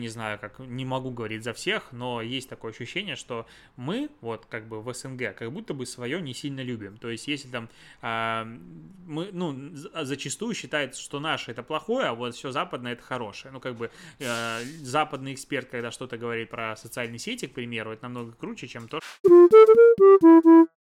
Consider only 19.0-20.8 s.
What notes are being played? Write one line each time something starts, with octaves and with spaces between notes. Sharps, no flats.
G4
F4
A4
A4
A#4
G4
E4
E4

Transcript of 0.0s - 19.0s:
не знаю, как, не могу говорить за всех, но есть такое ощущение, что мы, вот как бы в СНГ, как будто бы свое не сильно любим. То есть, если там э, мы, ну, зачастую считается, что наше это плохое, а вот все западное это хорошее. Ну, как бы западный эксперт, когда что-то говорит про социальные сети, к примеру, это намного круче, чем то,